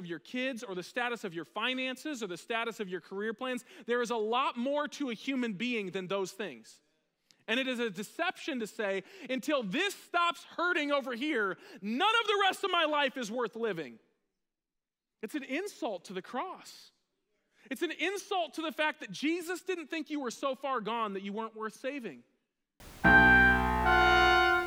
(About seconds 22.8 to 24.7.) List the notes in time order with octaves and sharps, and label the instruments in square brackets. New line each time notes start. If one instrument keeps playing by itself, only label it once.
[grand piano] B1 [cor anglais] G5
[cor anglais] F4 [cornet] F#5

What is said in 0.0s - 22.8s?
of your kids or the status of your finances or the status of your career plans. There is a lot more to a human being than those things. And it is a deception to say, until this stops hurting over here, none of the rest of my life is worth living. It's an insult to the cross. It's an insult to the fact that Jesus didn't think you were so far gone that you weren't worth saving.